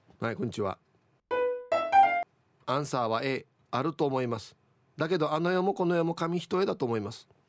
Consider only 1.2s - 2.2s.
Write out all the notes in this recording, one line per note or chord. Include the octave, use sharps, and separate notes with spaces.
B4
E5
G5
F5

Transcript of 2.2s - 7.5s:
アンサーは A あると思います。だけどあの世もこの世も紙一重だと思います。